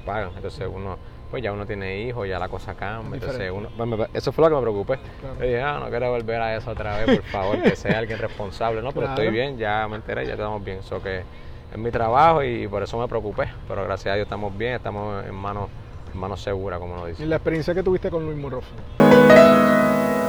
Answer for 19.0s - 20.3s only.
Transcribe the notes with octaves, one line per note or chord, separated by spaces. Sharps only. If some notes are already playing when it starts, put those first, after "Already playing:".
Already playing: D#3 G#3 B3 C#5
B4
D#5
E5